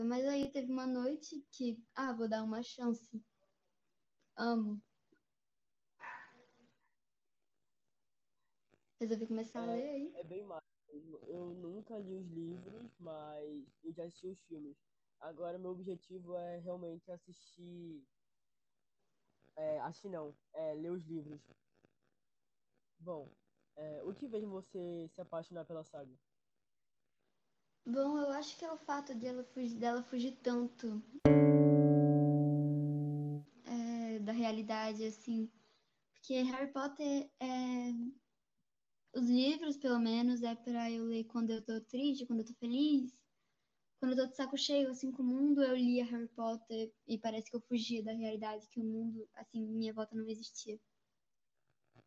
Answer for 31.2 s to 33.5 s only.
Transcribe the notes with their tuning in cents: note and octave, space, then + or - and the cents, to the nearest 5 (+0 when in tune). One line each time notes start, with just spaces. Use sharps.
D3 +0 C#4 +0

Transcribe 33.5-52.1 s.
é, da realidade, assim. Porque Harry Potter é. Os livros, pelo menos, é pra eu ler quando eu tô triste, quando eu tô feliz. Quando eu tô de saco cheio, assim, com o mundo, eu lia Harry Potter e parece que eu fugia da realidade, que o mundo, assim, minha volta não existia.